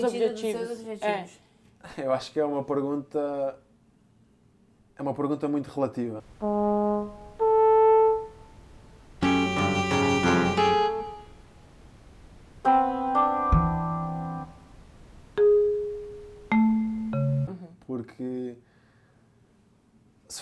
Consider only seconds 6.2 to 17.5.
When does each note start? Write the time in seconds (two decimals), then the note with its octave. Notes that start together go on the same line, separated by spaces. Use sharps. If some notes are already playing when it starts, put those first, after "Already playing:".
6.43 G#3
7.41 A4
9.23 F#2 F#3 A3 C#4 G4
9.56 G2 D3
9.91 C#2 G#2 C#3
10.23 C2 F2 G#3
10.57 A3 G#4
12.65 B3 C4 B4
13.15 D4
13.52 E3
15.38 G#4
16.52 A3
17.13 C#3